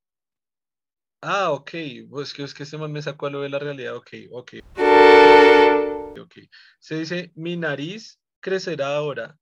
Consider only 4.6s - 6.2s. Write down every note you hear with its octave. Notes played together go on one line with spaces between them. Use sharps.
D4 F#4 A4 A#4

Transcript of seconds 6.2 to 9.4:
ok. Se dice, mi nariz crecerá ahora.